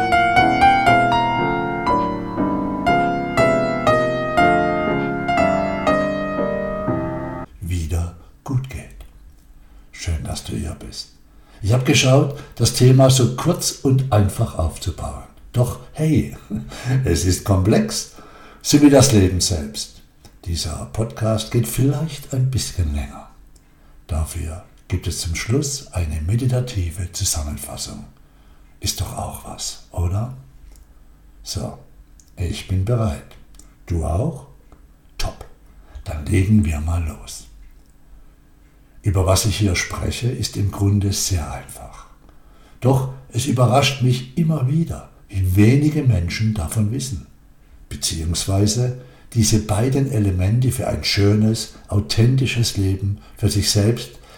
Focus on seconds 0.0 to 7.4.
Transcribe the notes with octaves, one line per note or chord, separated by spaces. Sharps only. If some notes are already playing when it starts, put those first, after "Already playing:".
Already playing: A2 F3 A#3 F#5
F5
E2 B2 G#3 C#4 E4 F#5
G5
B2 G#3 C4 E4 F5
A#5
C#3 F3 A3
A2 F#3 A#3 D4 B5
F#2 D3 G3 B3 D#4
C#3 F3 G#3 B3 F5
C3 F3 G#3 B3 D4 E5
C3 F3 A#3 D#5
F2 D3 F3 A3 F5
C#3 F3 G#3
F5
F2 D3 G3 E5
D3 G3 C4 D#5
D3 G3 A#3 D4
F2 C3 E3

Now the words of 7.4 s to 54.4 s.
wieder gut geht. Dass du hier bist. Ich habe geschaut, das Thema so kurz und einfach aufzubauen. Doch hey, es ist komplex, so wie das Leben selbst. Dieser Podcast geht vielleicht ein bisschen länger. Dafür gibt es zum Schluss eine meditative Zusammenfassung. Ist doch auch was, oder? So, ich bin bereit. Du auch? Top. Dann legen wir mal los. Über was ich hier spreche, ist im Grunde sehr einfach. Doch es überrascht mich immer wieder, wie wenige Menschen davon wissen, beziehungsweise diese beiden Elemente für ein schönes, authentisches Leben für sich selbst